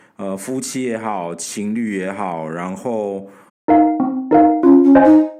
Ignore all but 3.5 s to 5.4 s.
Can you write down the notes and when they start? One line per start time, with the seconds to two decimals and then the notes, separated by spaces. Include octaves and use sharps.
3.68 D#4 A#4 F5
4.00 C4
4.31 D#4 A#4 F5
4.63 C#4 F4
4.84 C#4
4.95 C5 D#5 G#5
5.05 D#4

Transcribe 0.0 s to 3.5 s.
呃，夫妻也好，情侣也好，然后。